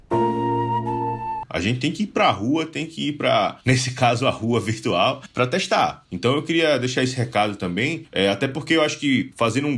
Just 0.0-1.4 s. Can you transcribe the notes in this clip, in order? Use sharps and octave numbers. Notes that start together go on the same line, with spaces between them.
A#2 A3 C#4 F4 A#4 A#5
A5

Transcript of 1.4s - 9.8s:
A gente tem que ir para a rua, tem que ir para, nesse caso, a rua virtual, para testar. Então, eu queria deixar esse recado também, é, até porque eu acho que fazendo um